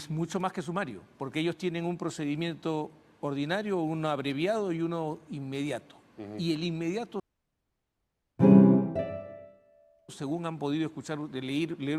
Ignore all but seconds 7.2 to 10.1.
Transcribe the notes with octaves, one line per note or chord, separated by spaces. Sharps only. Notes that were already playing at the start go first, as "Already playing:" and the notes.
C3 E3 G3 C4 C#4 G#4
D5 E5